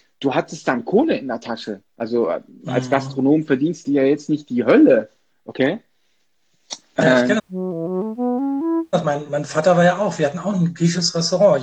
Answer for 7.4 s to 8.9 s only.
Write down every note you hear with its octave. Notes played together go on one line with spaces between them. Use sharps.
F#3
E3
F#3
A3
B3
C#4
E4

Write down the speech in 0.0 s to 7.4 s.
du hattest dann Kohle in der Tasche. Also äh, als mhm. Gastronom verdienst du ja jetzt nicht die Hölle, okay? Ja, ich ähm, kenne